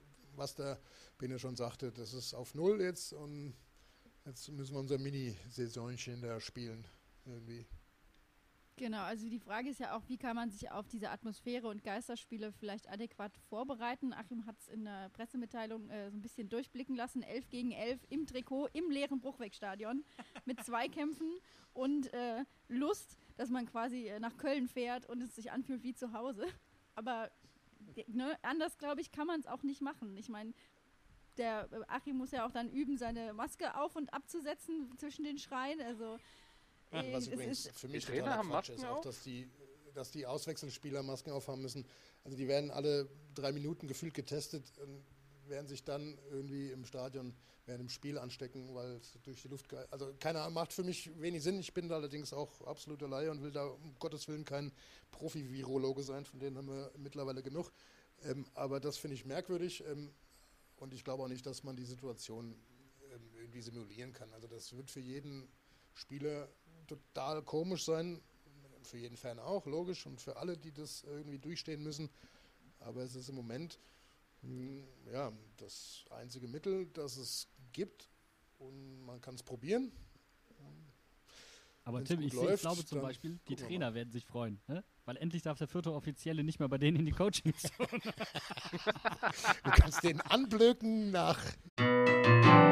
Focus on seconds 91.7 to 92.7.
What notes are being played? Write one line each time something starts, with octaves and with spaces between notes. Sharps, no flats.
B2
E5
A#2
C3 E3 F#3 C4 D4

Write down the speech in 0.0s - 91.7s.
was der Bene schon sagte, das ist auf Null jetzt und jetzt müssen wir unser Mini-Saisonchen da spielen irgendwie. Genau, also die Frage ist ja auch, wie kann man sich auf diese Atmosphäre und Geisterspiele vielleicht adäquat vorbereiten? Achim hat es in der Pressemitteilung äh, so ein bisschen durchblicken lassen. 11 gegen 11 im Trikot, im leeren Bruchwegstadion mit Zweikämpfen und äh, Lust, dass man quasi äh, nach Köln fährt und es sich anfühlt wie zu Hause. Aber ne, anders, glaube ich, kann man es auch nicht machen. Ich meine, der äh, Achim muss ja auch dann üben, seine Maske auf und abzusetzen zwischen den Schreien. Also Was übrigens für mich totaler haben Quatsch ist auch, dass die, dass die Auswechselspieler Masken aufhaben müssen. Also die werden alle drei Minuten gefühlt getestet, und werden sich dann irgendwie im Stadion während dem Spiel anstecken, weil es durch die Luft... Also keine Ahnung, macht für mich wenig Sinn. Ich bin da allerdings auch absoluter Laie und will da um Gottes Willen kein Profi-Virologe sein, von denen haben wir mittlerweile genug. Ähm, aber das finde ich merkwürdig ähm, und ich glaube auch nicht, dass man die Situation ähm, irgendwie simulieren kann. Also das wird für jeden Spieler total komisch sein, für jeden Fan auch, logisch, und für alle, die das irgendwie durchstehen müssen. Aber es ist im Moment mh, ja, das einzige Mittel, das es gibt und man kann es probieren. Aber Wenn's Tim, ich, seh- ich läuft, glaube zum Beispiel, die Trainer werden sich freuen, ne? weil endlich darf der vierte Offizielle nicht mehr bei denen in die Coachingzone. Du kannst den anblöken nach